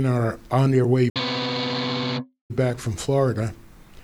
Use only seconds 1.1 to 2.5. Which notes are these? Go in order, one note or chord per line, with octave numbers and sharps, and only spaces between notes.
C3 B3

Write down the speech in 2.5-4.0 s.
back from Florida.